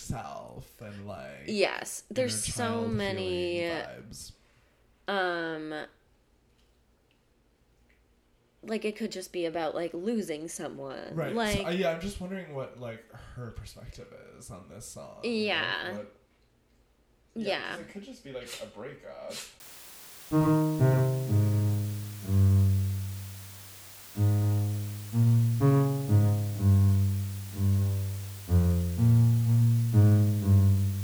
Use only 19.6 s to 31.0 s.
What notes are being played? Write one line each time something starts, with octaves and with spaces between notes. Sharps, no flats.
D#3
C3
G#2
G2
G#2
A#2
C#3
G#2
G2
G2
F2
A#2
A#2
G#2
G2